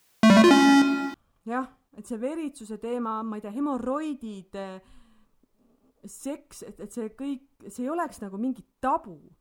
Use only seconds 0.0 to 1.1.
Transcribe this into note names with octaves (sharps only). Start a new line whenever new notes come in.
A3
G3
A3
F4
C#4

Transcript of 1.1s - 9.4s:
jah et see veritsuse teema, ma ei tea, hemoroidid, seks, et, et see kõik, see ei oleks nagu mingi tabu.